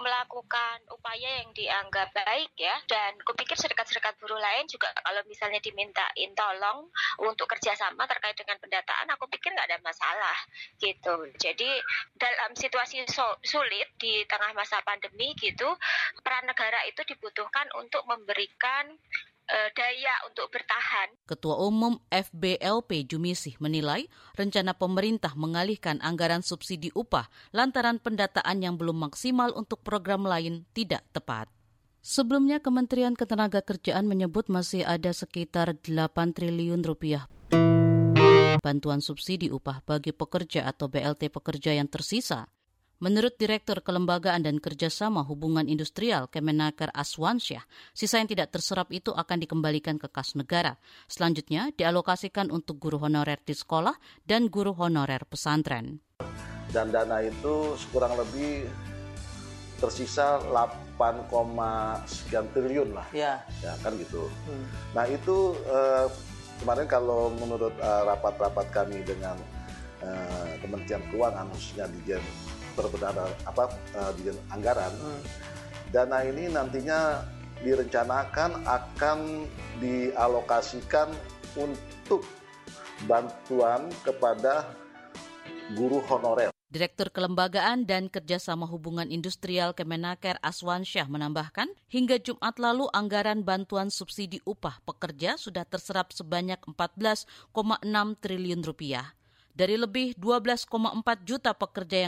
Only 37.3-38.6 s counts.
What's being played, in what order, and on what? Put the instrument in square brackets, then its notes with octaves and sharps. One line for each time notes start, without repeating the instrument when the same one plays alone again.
[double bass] A#2 [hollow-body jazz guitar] E3
[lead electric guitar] D#3 A#4 [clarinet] G4